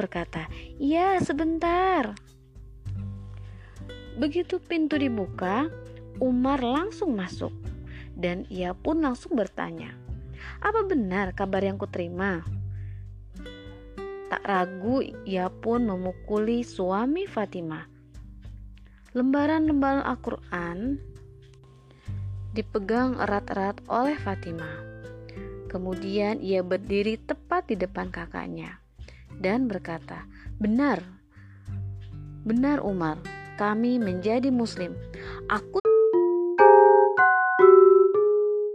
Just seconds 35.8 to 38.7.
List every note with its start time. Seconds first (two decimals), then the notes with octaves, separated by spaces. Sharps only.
35.85 A4
36.13 F4
36.58 G4 G#4 C5 G#5 A#5 G6
37.17 F#5 C6 F#6
37.59 F#4 G4 E6
38.15 G#4